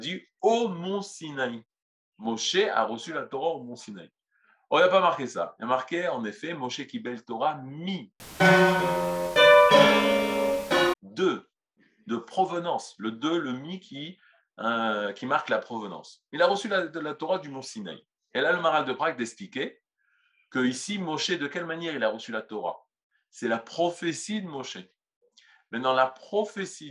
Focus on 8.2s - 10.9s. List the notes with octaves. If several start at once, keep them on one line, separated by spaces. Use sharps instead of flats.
F3 F#4
F2
B4 D5
G#3 A#3 C#4
B3 F4